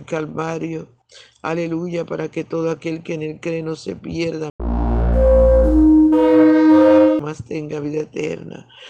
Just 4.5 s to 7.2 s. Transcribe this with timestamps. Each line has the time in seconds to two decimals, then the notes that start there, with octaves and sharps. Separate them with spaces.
4.60 A#1
5.14 C5
5.64 D#4
6.12 D#4 B4
6.45 D#4
6.70 C5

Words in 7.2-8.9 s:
más tenga vida eterna.